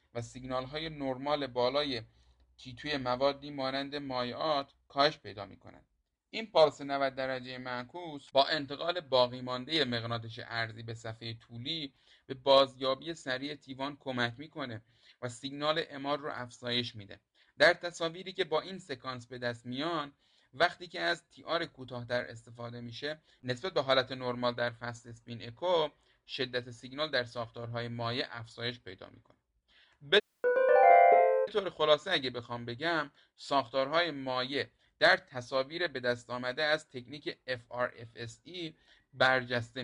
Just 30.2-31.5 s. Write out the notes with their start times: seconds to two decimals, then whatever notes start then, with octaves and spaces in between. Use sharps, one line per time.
30.44 B4
30.56 C5
30.69 B4 D5
30.76 G5
30.83 F5
30.90 C5 E5
31.12 A4 C5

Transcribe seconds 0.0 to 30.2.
و سیگنال های نرمال بالای تیتوی موادی مانند مایعات کاهش پیدا می‌کنند این پالس 90 درجه معکوس با انتقال باقی مانده مغناطیس ارزی به صفحه طولی به بازیابی سریع تیوان کمک می‌کنه و سیگنال امار رو افزایش میده. در تصاویری که با این سکانس به دست میان وقتی که از تیار کوتاهتر استفاده میشه نسبت به حالت نرمال در فست اسپین اکو شدت سیگنال در ساختارهای مایع افزایش پیدا می‌کنه. به